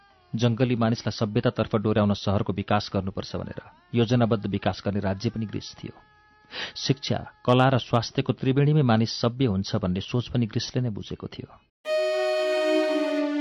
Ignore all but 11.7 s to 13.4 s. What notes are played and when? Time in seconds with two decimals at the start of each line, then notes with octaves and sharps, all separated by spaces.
11.86 F#4 D#5
12.33 D#4
12.80 D4